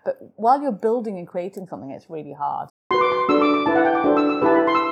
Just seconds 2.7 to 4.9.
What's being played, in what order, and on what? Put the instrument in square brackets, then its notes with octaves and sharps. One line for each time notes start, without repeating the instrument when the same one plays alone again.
[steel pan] F#4 B4 C6
D6
C6
D4 F#4 A4 E6
D6
D6
E4 B4 A5
F#5
G5
D6
D4 F#4 A4 C5
E6
E6
E4 G4 B4 A5
B5
C6
E6